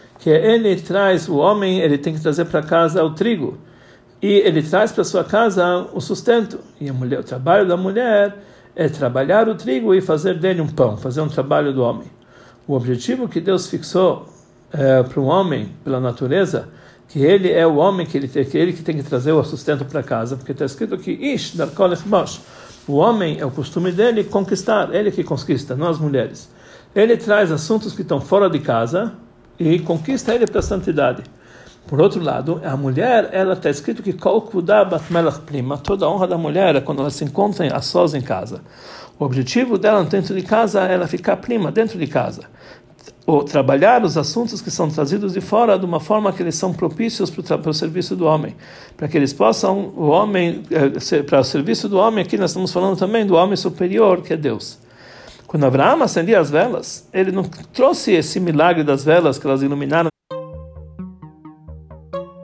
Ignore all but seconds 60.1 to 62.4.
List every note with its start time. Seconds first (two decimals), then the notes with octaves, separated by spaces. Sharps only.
60.31 D#3 C5
60.53 D#2
60.76 D#2
60.99 F#3
61.22 D#3
61.45 D#3
61.68 D#2
61.90 D#2
62.13 F3 C#5